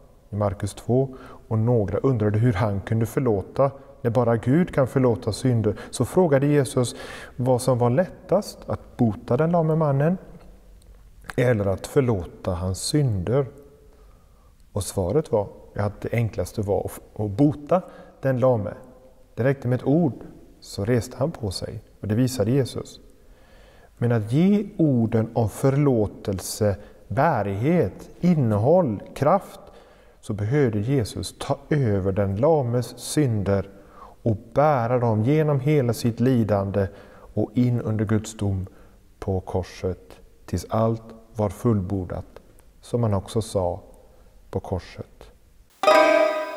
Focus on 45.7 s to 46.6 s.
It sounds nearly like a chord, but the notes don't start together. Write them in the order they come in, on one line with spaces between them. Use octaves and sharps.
G4 D#5 E4 D#4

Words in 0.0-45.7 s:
i Markus 2 och några undrade hur han kunde förlåta när bara Gud kan förlåta synder, så frågade Jesus vad som var lättast, att bota den lame mannen eller att förlåta hans synder. Och svaret var att det enklaste var att bota den lame. Det räckte med ett ord så reste han på sig och det visade Jesus. Men att ge orden om förlåtelse bärighet, innehåll, kraft så behövde Jesus ta över den lames synder och bära dem genom hela sitt lidande och in under Guds dom på korset tills allt var fullbordat, som han också sa på korset.